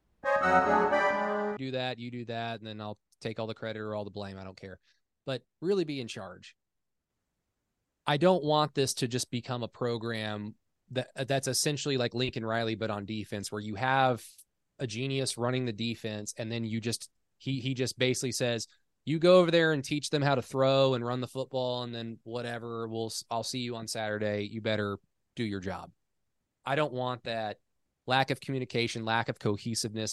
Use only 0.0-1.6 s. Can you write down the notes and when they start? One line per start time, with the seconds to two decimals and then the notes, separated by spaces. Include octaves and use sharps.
0.24 C5 C#5 D#5 G#5
0.42 F2 F#3 D#5 F#5 E6
0.66 F#3 A3 D4 G#4
0.92 D5 G5 B5
1.13 G#3